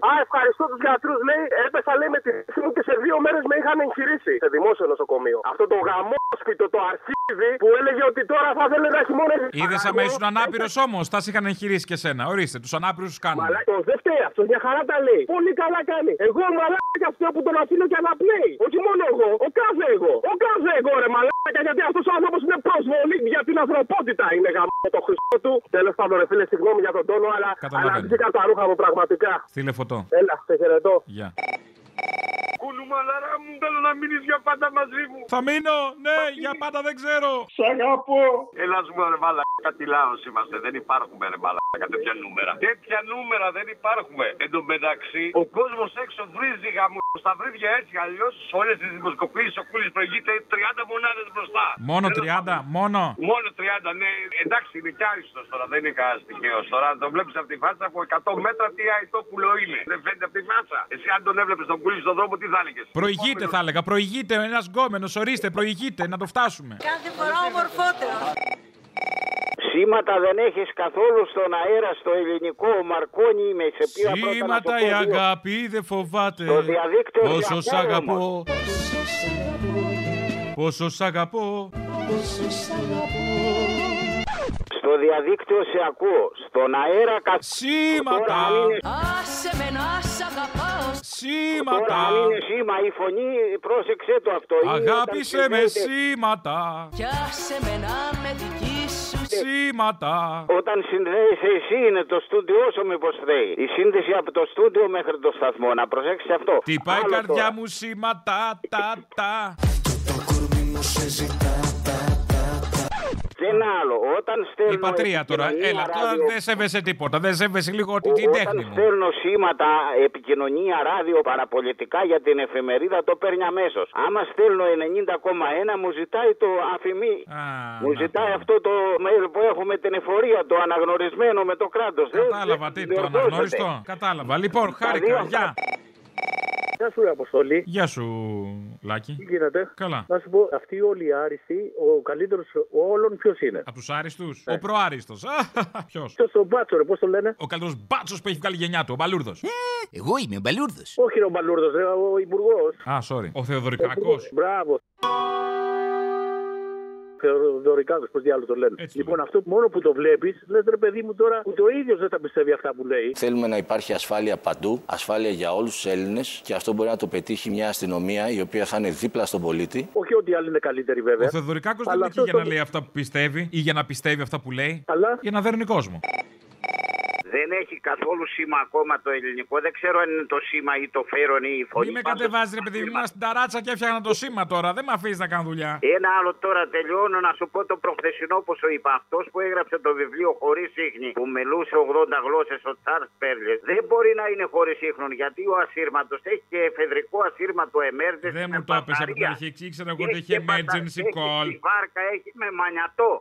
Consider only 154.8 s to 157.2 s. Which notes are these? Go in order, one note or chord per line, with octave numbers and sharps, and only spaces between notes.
B3 G4 B4 C#6